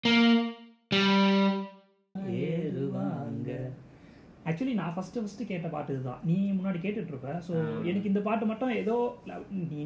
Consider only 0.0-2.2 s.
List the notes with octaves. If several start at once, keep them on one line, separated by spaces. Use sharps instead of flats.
A#3
G3